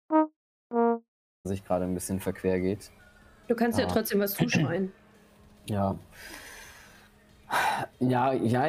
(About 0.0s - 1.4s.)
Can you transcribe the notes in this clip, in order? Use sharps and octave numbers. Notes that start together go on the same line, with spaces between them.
D#4
A#3